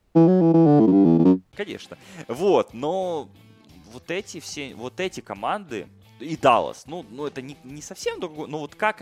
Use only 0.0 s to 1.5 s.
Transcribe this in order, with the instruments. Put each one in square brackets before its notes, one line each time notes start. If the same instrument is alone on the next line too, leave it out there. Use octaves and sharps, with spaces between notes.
[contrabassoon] E3
F#3
E3
E3
D3
A2
F#2
G2
E2
E2
F#2